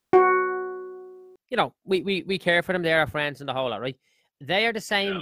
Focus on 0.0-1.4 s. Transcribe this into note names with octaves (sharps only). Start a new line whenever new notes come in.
F#4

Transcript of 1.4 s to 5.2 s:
You know, we we we care for them. They're our friends and the whole lot, right? They are the same Yeah.